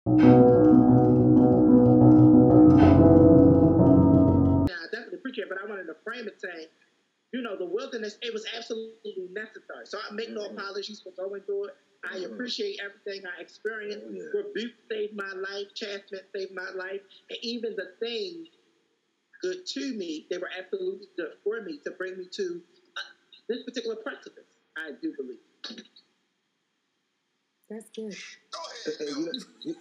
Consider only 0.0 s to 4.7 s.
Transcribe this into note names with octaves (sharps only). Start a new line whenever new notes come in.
B1
B2
B3
B1
B3
B2
B2
B1
B2
B1
B3
B1
B1
B1
B2
B1
F#1
F#1
E3
E3
F#2
E3
E3
F#2
F#1
F#1
F#1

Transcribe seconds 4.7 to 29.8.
it. I definitely appreciate it, but I wanted to frame it saying, you know, the wilderness, it was absolutely necessary. So I make no mm-hmm. apologies for going through it. I mm-hmm. appreciate everything I experienced. Oh, yeah. Rebuke saved my life, chastisement saved my life, and even the things good to me, they were absolutely good for me to bring me to uh, this particular precipice, I do believe. That's good. Go ahead, And, and you know, you,